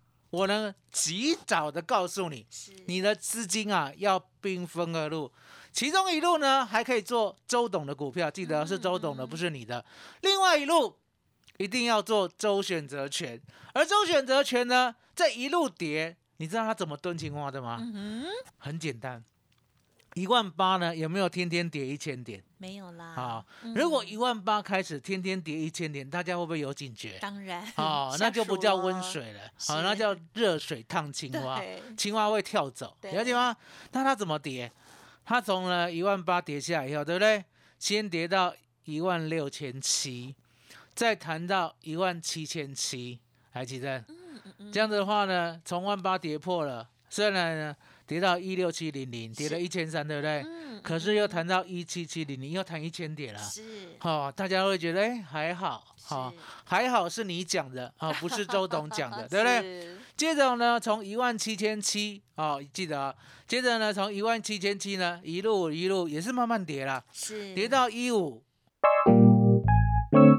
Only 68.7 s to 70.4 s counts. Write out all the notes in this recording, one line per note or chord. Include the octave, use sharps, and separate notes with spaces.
D5 D#5 G#5 C6 C#6 E6
A#2 G3 A#3 G4
A1 G#5
D3 A3 C4 C#5 C#6 E6